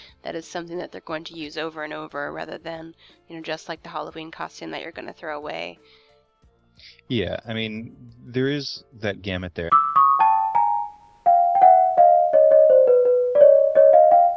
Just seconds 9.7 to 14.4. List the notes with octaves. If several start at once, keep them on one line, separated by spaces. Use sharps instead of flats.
D6 E6
C#6 D#6
G5 A5
G#5 A#5
F5 G5
G5
E5 F#5
D#5 F5
C#5 D#5
C#5 D#5
C5 D5
B4
B4
D5
C#5 D#5
C#5 D#5
D#5 F5
F5 G5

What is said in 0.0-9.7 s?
that is something that they're going to use over and over rather than, you know, just like the Halloween costume that you're going to throw away. Yeah, I mean, there is that gamut there.